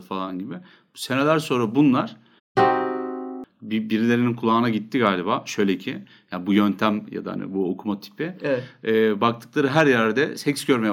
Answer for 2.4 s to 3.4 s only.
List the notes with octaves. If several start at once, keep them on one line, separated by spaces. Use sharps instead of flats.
C4 D#4 F#4 G4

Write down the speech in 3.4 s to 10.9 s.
bir, birilerinin kulağına gitti galiba. Şöyle ki yani bu yöntem ya da hani bu okuma tipi Evet. e, baktıkları her yerde seks görmeye